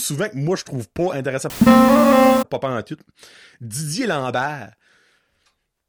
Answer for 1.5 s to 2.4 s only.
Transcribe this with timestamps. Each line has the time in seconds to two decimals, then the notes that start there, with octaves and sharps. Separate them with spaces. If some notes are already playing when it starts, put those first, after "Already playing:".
1.61 A3
1.66 A#3 C4
1.89 C#4
1.97 D4
2.04 C#4
2.12 C4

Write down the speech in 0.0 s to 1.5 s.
souvent que moi je trouve pas intéressant